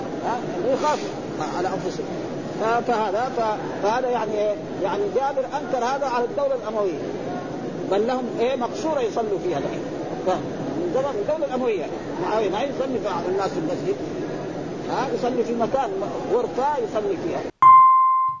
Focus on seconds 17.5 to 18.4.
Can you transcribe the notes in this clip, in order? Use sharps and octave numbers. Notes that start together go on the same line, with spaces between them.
C6